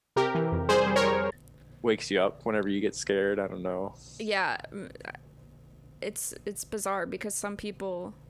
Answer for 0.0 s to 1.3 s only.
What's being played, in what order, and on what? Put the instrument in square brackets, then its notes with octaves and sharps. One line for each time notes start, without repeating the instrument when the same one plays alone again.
[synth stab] C3 G4 A#4
E3
F2
G3 G#4 C5
G3
A#4 C#5
G3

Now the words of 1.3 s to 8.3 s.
wakes you up whenever you get scared. I don't know. yeah it's it's bizarre because some people